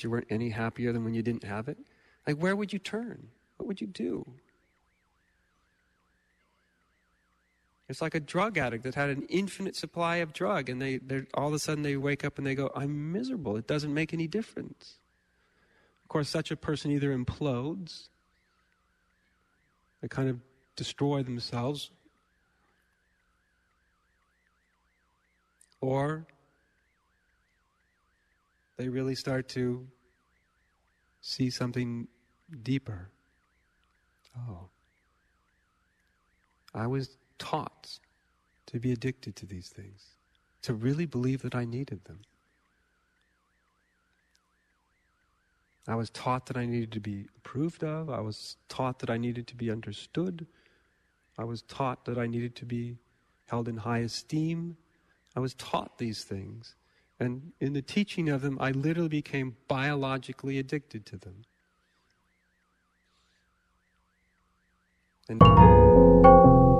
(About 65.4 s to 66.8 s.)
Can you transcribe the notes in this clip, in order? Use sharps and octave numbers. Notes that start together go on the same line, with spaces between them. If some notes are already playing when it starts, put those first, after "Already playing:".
A1 G2 A#2 E3 C#6 F7
C2 G2 F3 B3 G#4 A#5
F#1 C4
C5 G5 C#6
D#1 C3 C4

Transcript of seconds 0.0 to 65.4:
you weren't any happier than when you didn't have it? Like, where would you turn? What would you do? It's like a drug addict that had an infinite supply of drug, and they, all of a sudden they wake up and they go, I'm miserable. It doesn't make any difference. Of course, such a person either implodes, they kind of destroy themselves, or they really start to see something deeper. Oh. I was taught to be addicted to these things, to really believe that I needed them. I was taught that I needed to be approved of. I was taught that I needed to be understood. I was taught that I needed to be held in high esteem. I was taught these things. And in the teaching of them, I literally became biologically addicted to them. And